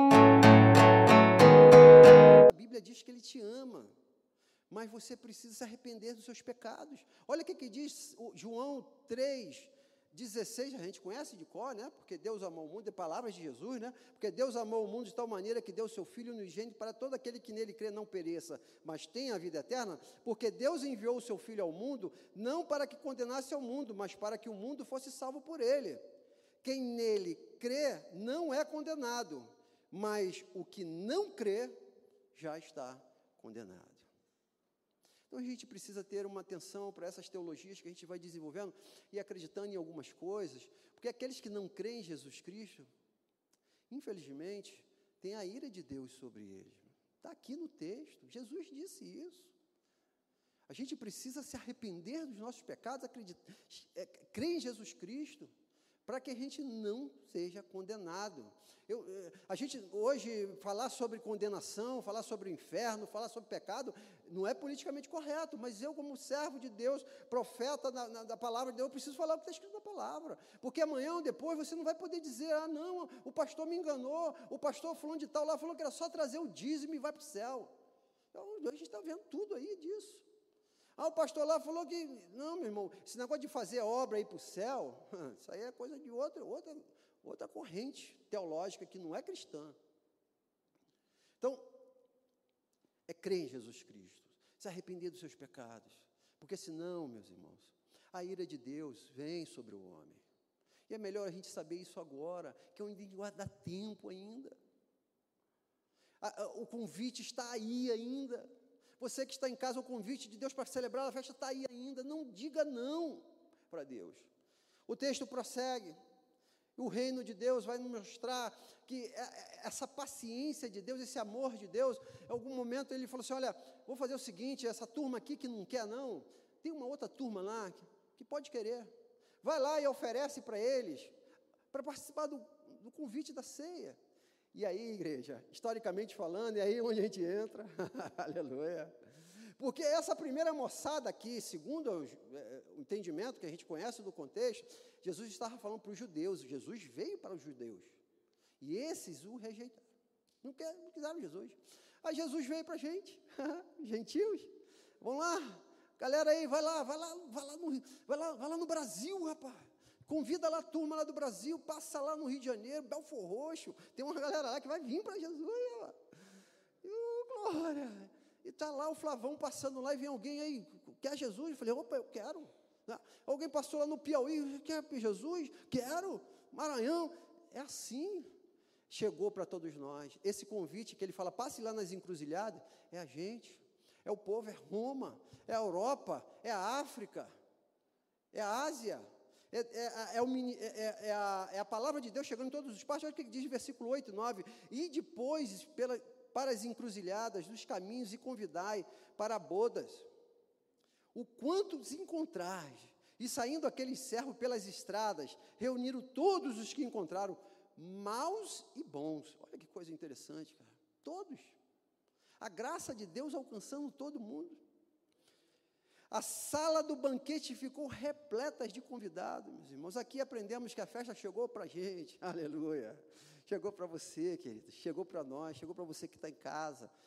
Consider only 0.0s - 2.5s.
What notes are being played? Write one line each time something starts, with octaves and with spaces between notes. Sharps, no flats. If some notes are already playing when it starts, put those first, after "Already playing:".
Already playing: C#4
A2 F#3 A3
A2 F#3 A3
A2 F#3 A3
A2 F#3 A3
D#3 G#3 B3
D#3 G#3 B3
D#3 G#3 B3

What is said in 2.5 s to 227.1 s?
A Bíblia diz que ele te ama mas você precisa se arrepender dos seus pecados. Olha o que, que diz João 3, 16, a gente conhece de cor, né? Porque Deus amou o mundo, é palavras de Jesus, né? Porque Deus amou o mundo de tal maneira que deu seu Filho unigênito para todo aquele que nele crê não pereça, mas tenha a vida eterna. Porque Deus enviou o seu Filho ao mundo, não para que condenasse ao mundo, mas para que o mundo fosse salvo por ele. Quem nele crê não é condenado, mas o que não crê já está condenado. Então a gente precisa ter uma atenção para essas teologias que a gente vai desenvolvendo e acreditando em algumas coisas, porque aqueles que não creem em Jesus Cristo, infelizmente, tem a ira de Deus sobre eles. Está aqui no texto, Jesus disse isso. A gente precisa se arrepender dos nossos pecados, acreditar, é, crer em Jesus Cristo para que a gente não seja condenado. Eu, eh, a gente hoje falar sobre condenação, falar sobre o inferno, falar sobre pecado, não é politicamente correto, mas eu, como servo de Deus, profeta da, na, da palavra de Deus, eu preciso falar o que está escrito na palavra, porque amanhã ou depois você não vai poder dizer, ah, não, o pastor me enganou, o pastor falando de tal lá falou que era só trazer o dízimo e vai para o céu. Então, a gente está vendo tudo aí disso. Ah, o pastor lá falou que, não, meu irmão, esse negócio de fazer obra aí para o céu, isso aí é coisa de outra, outra, outra corrente teológica que não é cristã. Então, é crer em Jesus Cristo, se arrepender dos seus pecados, porque senão, meus irmãos, a ira de Deus vem sobre o homem. E é melhor a gente saber isso agora, que ainda dá tempo ainda. O convite está aí ainda. Você que está em casa, o convite de Deus para celebrar a festa está aí ainda. Não diga não para Deus. O texto prossegue. O reino de Deus vai nos mostrar que é, é, essa paciência de Deus, esse amor de Deus, em algum momento ele falou assim: Olha, vou fazer o seguinte: essa turma aqui que não quer, não, tem uma outra turma lá que, que pode querer. Vai lá e oferece para eles, para participar do, do convite da ceia. E aí, igreja, historicamente falando, é aí onde a gente entra, aleluia. Porque essa primeira moçada aqui, segundo é, o entendimento que a gente conhece do contexto, Jesus estava falando para os judeus, Jesus veio para os judeus. E esses o rejeitaram. Não, quer, não quiseram Jesus. Aí Jesus veio para a gente, gentios. Vamos lá, galera aí, vai lá, vai lá, vai lá no, vai lá, vai lá no Brasil, rapaz. Convida lá a turma lá do Brasil, passa lá no Rio de Janeiro, Belfor Roxo, tem uma galera lá que vai vir para Jesus. E, glória! E está lá o Flavão passando lá e vem alguém aí, quer Jesus? Eu falei, opa, eu quero. Né? Alguém passou lá no Piauí, quer Jesus? Quero. Maranhão. É assim. Chegou para todos nós. Esse convite que ele fala, passe lá nas encruzilhadas, é a gente. É o povo, é Roma, é a Europa, é a África, é a Ásia, é, é, é, o, é, é, a, é, a, palavra de Deus chegando em todos os partes. Olha o que diz versículo 8 e 9. E depois, pela, para as encruzilhadas dos caminhos, e convidai para bodas. O quanto os encontrais. E saindo aqueles servos pelas estradas, reuniram todos os que encontraram, maus e bons. Olha que coisa interessante, cara. Todos. A graça de Deus alcançando todo mundo. A sala do banquete ficou repleta de convidados, meus irmãos. Aqui aprendemos que a festa chegou para a gente, aleluia. Chegou para você, querido, chegou para nós, chegou para você que está em casa.